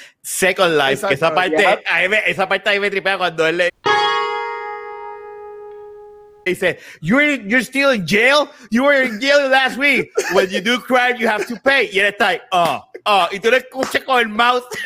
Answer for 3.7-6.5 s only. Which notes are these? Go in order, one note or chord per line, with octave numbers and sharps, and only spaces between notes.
G#4 A#4 C#6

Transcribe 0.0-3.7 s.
Second Life, que esa parte, ahí me, esa parte ahí me tripea cuando él le